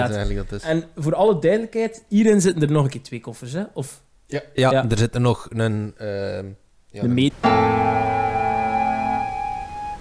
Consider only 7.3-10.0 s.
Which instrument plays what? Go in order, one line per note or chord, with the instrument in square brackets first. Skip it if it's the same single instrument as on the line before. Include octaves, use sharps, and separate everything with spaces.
[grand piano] F2 A2 [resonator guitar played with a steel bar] A#3 A4 [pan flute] G5 [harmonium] G#5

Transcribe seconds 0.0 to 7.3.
Dat is eigenlijk dat is. En voor alle duidelijkheid, hierin zitten er nog een keer twee koffers. Hè? Of, Ja, ja, Ja. er zit er nog een... ehm ja, De een-